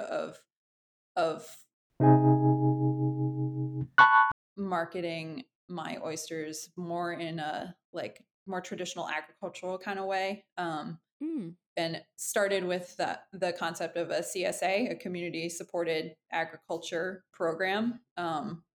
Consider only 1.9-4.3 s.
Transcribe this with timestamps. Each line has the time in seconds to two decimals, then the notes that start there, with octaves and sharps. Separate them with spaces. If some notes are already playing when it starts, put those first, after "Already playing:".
2.00 C3 D#4 G#4 G#5
3.98 A5 B5 C#6 F#6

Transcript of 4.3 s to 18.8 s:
marketing my oysters more in a like more traditional agricultural kind of way um Mm. and started with the, the concept of a CSA, a community supported agriculture program, um,